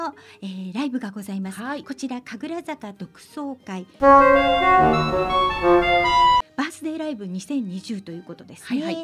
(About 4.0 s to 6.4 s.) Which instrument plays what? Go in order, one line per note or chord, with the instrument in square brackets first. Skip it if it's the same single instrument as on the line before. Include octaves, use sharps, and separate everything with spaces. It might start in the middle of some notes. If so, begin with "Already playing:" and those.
[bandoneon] C#4
C5
F5
F#4
D#2
E6
F#3
C#6
A5
F3
F5
B5